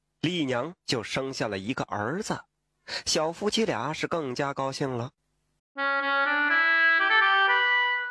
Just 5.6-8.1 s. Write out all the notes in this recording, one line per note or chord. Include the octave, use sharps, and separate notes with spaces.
C#4
C#4
D4
E4
G4
A4
G4
B4